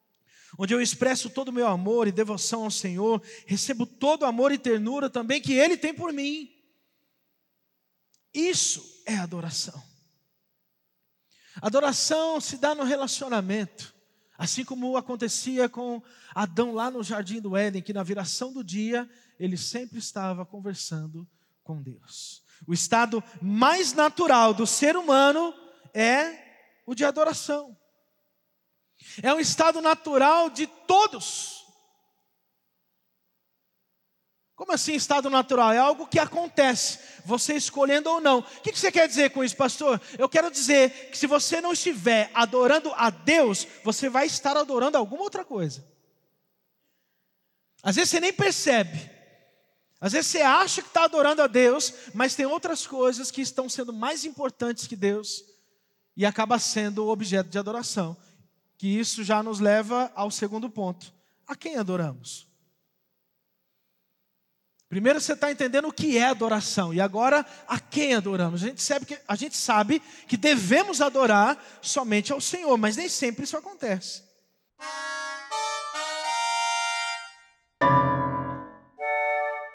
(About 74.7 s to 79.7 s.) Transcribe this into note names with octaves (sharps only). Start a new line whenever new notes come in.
C#4 D#4
A4 D5 D#5
D#4 D#5 F#5
F5 G5 A#5
F1 C#3 C#5 B5 D6 A6
A4 D5 F#5